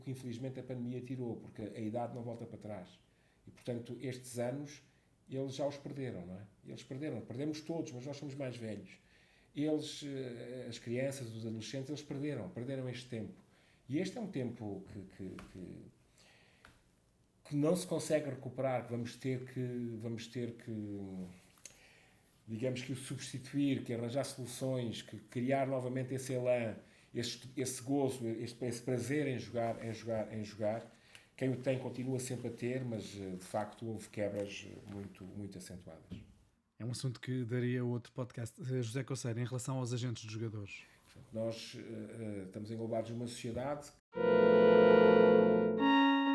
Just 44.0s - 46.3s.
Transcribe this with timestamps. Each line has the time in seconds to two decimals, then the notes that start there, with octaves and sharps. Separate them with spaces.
44.17 B1 F3 A3 A#4 B4
45.78 C#4 A#5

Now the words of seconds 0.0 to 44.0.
que infelizmente a pandemia tirou, porque a idade não volta para trás. E portanto, estes anos, eles já os perderam, não é? Eles perderam, perdemos todos, mas nós somos mais velhos eles, eh, as crianças, os adolescentes, eles perderam, perderam este tempo. E este é um tempo que, que, que, que não se consegue recuperar, que vamos ter que, vamos ter que, digamos que o substituir, que arranjar soluções, que criar novamente esse elan, esse, esse gozo, esse, esse prazer em jogar, em jogar, em jogar. Quem o tem continua sempre a ter, mas eh, de facto houve quebras muito, muito acentuadas. É um assunto que daria outro podcast. Eh, José Coceiro, em relação aos agentes dos jogadores. Nós uh, estamos englobados numa sociedade